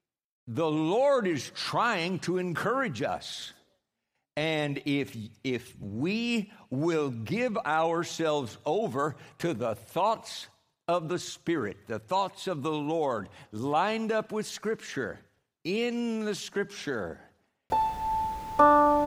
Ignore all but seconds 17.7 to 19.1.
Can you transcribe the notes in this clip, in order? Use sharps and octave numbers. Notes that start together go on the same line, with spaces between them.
A5
D4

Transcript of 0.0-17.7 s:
the Lord is trying to encourage us. And if, if we will give ourselves over to the thoughts of the Spirit, the thoughts of the Lord, lined up with Scripture, in the Scripture,